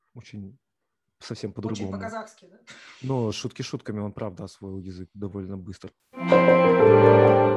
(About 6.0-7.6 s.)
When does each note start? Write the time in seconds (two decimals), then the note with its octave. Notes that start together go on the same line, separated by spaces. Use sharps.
6.16 F3 C4 E4
6.32 C5
6.48 C5
6.64 A#4
6.80 A2 G3 D4 A4
7.01 A#4
7.23 G5